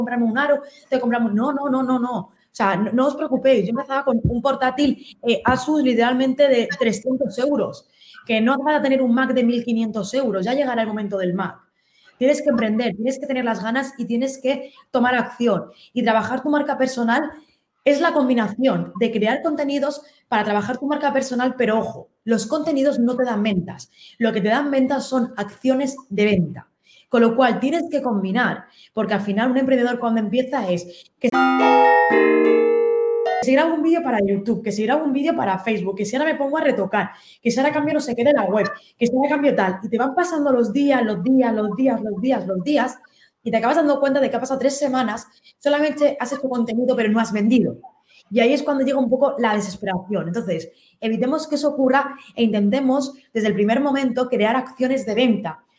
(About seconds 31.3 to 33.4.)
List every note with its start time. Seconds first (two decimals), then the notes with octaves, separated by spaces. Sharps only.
31.32 C4 F4 G5 D#6 F6
31.59 G#4 B4 E5 G#5 A#5
31.84 A#6
32.10 A#3 D#4 G4 A4 A#4
32.45 G#4 A#4
33.26 E5 F#5